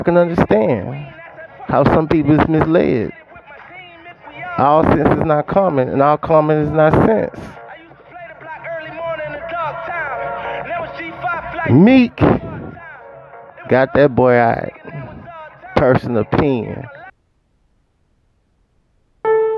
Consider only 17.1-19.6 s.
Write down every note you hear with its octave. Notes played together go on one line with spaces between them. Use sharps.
A4